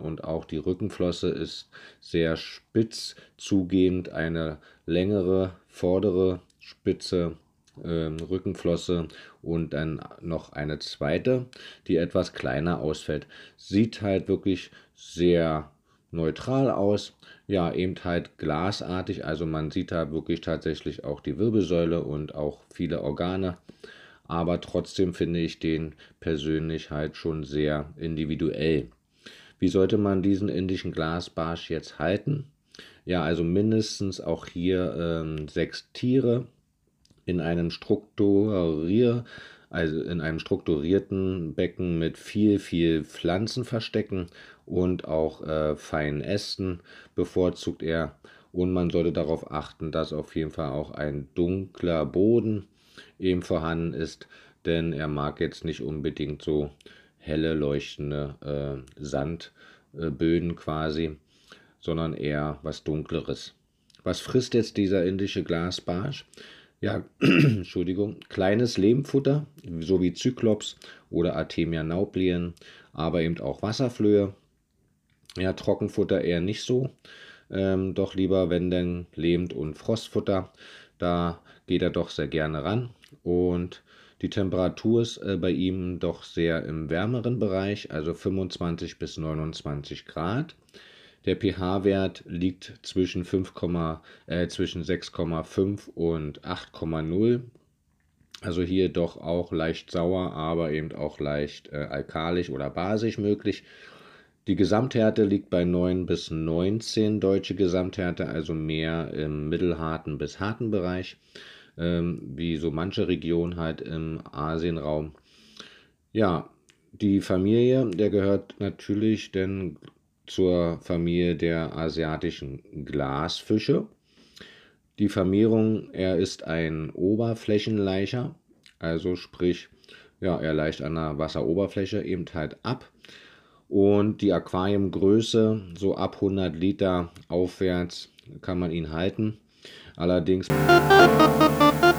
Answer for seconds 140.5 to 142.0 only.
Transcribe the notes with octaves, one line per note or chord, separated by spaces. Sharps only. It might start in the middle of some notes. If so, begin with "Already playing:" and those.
Already playing: D#2 D3 G3 C4
F4
G4
D#2 D3 A3 C4 F4
D#4
D#4
D4
F4